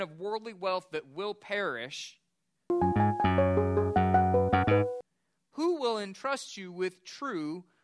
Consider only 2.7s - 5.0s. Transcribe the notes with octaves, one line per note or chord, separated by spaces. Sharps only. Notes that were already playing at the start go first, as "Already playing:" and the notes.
Already playing: F4
F#2 G#5
G#2 G#5
F#2 G#5
C#5
G#4
G#4
F#2 F#5
F#5
B4
F#2 F#5
G#2 B4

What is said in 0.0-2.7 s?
of worldly wealth that will perish,